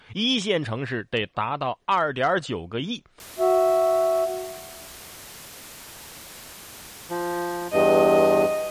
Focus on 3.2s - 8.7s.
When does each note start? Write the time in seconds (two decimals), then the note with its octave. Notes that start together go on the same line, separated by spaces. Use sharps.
3.39 F#4 E5
7.10 F3
7.72 E2 G2 D#5